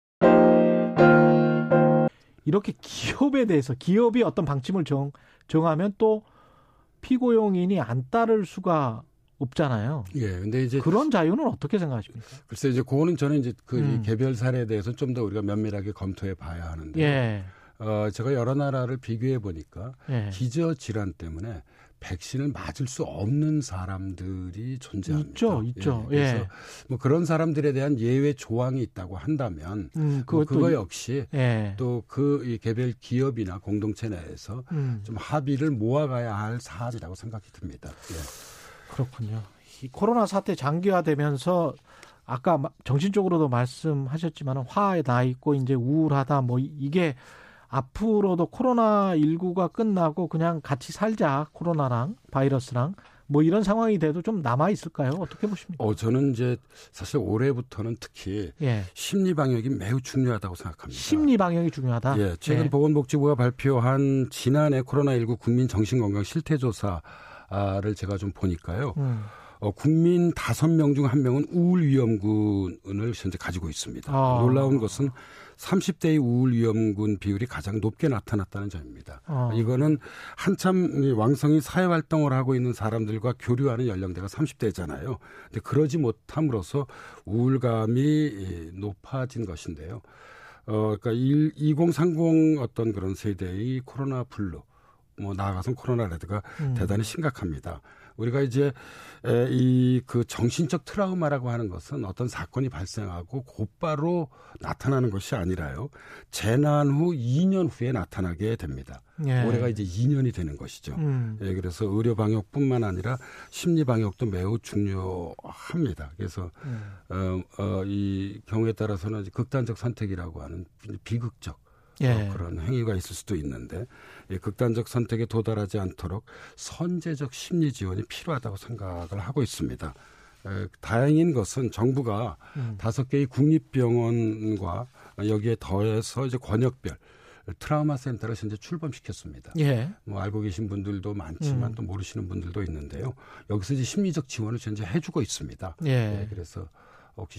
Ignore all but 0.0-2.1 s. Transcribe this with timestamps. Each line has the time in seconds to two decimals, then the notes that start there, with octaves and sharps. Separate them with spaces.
0.21 F3 A#3 D#4 G4 C5
0.96 D#3 A#3 F4 C5
1.70 D#3 A#3 F4 C5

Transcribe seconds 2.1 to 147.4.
이렇게 기업에 대해서 기업이 어떤 방침을 정 정하면 또 피고용인이 안 따를 수가 없잖아요. 예, 근데 이제 그런 자유는 어떻게 생각하십니까? 글쎄 이제 그거는 저는 이제 그 음. 개별 사례에 대해서 좀더 우리가 면밀하게 검토해 봐야 하는데 예. 어 제가 여러 나라를 비교해 보니까 예. 기저 질환 때문에 백신을 맞을 수 없는 사람들이 존재합니다. 있죠, 있죠. 예, 그래서 예. 뭐 그런 사람들에 대한 예외 조항이 있다고 한다면 음, 뭐 그것도 그거 이- 역시 예. 또그 개별 기업이나 공동체 내에서 음, 좀 합의를 모아가야 할 사안이라고 생각이 듭니다. 예. 그렇군요. 이 코로나 사태 장기화되면서 아까 마- 정신적으로도 말씀하셨지만 화에 나 있고 이제 우울하다 뭐 이- 이게 앞으로도 코로나 19가 끝나고 그냥 같이 살자 코로나랑 바이러스랑 뭐 이런 상황이 돼도 좀 남아 있을까요? 어떻게 보십니까? 어 저는 이제 사실 올해부터는 특히 예. 심리 방역이 매우 중요하다고 생각합니다. 심리 방역이 중요하다. 예, 최근 예. 보건복지부가 발표한 지난해 코로나19 국민 정신건강 실태조사를 제가 좀 보니까요. 음. 어, 국민 다섯 명중한 명은 우울 위험군을 현재 가지고 있습니다. 아. 놀라운 것은 30대의 우울 위험군 비율이 가장 높게 나타났다는 점입니다. 아. 이거는 한참 이 왕성히 사회 활동을 하고 있는 사람들과 교류하는 연령대가 30대잖아요. 근데 그러지 못함으로써 우울감이 이, 높아진 것인데요. 어, 그러니까 2030 어떤 그런 세대의 코로나 블루, 뭐 나아가선 코로나 레드가 음. 대단히 심각합니다. 우리가 이제 이그 정신적 트라우마라고 하는 것은 어떤 사건이 발생하고 곧바로 나타나는 것이 아니라요. 재난 후 2년 후에 나타나게 됩니다. 예. 올해가 이제 2년이 되는 것이죠. 음. 예, 그래서 의료 방역뿐만 아니라 심리 방역도 매우 중요합니다. 그래서 음. 어, 어, 이 경우에 따라서는 극단적 선택이라고 하는 비극적 예. 어, 그런 행위가 있을 수도 있는데 이 극단적 선택에 도달하지 않도록 선제적 심리 지원이 필요하다고 생각을 하고 있습니다. 에, 다행인 것은 정부가 음. 다섯 개의 국립병원과 여기에 더해서 이제 권역별 트라우마 센터를 현재 출범시켰습니다. 예. 뭐 알고 계신 분들도 많지만 음. 또 모르시는 분들도 있는데요. 여기서 이제 심리적 지원을 현재 해주고 있습니다. 예. 네, 그래서 혹시